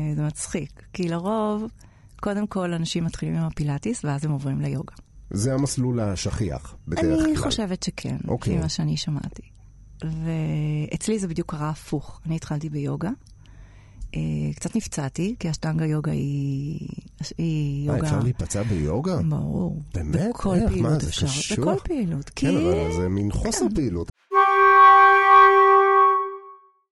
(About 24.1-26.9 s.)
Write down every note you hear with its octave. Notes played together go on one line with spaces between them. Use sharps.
G4 C#6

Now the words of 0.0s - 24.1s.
זה מצחיק, כי לרוב, קודם כל אנשים מתחילים עם הפילאטיס ואז הם עוברים ליוגה. זה המסלול השכיח, בדרך כלל. אני חושבת שכן, אוקיי. לפי מה שאני שמעתי. ואצלי זה בדיוק קרה הפוך. אני התחלתי ביוגה, אה, קצת נפצעתי, כי השטנגה יוגה היא, היא מה, יוגה... אפשר להיפצע ביוגה? ברור. באמת? בכל איך? פעילות מה, זה אפשר. קשוח? בכל פעילות. כי... כן, אבל זה מין חוסר כן. פעילות.